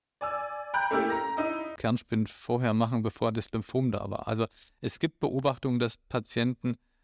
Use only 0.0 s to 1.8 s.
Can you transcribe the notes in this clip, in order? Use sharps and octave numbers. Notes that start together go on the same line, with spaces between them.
D5 G#5 E6
G5 A#5 B5 F#6 G6
A3 A#3 C#4 E4 G4
A#5 A#6
D#4 E4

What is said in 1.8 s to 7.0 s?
Kernspind vorher machen, bevor das Lymphom da war. Also es gibt Beobachtungen, dass Patienten